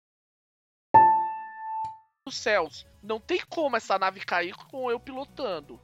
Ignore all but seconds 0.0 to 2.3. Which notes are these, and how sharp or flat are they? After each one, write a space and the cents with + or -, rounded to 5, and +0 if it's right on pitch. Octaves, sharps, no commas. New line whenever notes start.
A5 +0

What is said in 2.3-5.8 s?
os céus. Não tem como essa nave cair com eu pilotando.